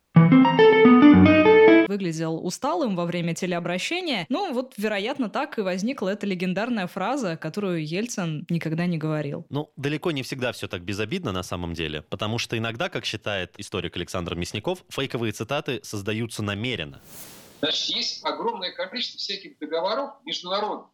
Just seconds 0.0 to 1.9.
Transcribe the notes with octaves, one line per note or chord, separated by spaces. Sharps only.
E3
C4
A#5
A4
A4
B3
D4
F#2
D#4
A4
E4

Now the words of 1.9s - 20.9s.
выглядел усталым во время телеобращения. Ну, вот, вероятно, так и возникла эта легендарная фраза, которую Ельцин никогда не говорил. Ну, далеко не всегда все так безобидно на самом деле, потому что иногда, как считает историк Александр Мясников, фейковые цитаты создаются намеренно. Значит, есть огромное количество всяких договоров международных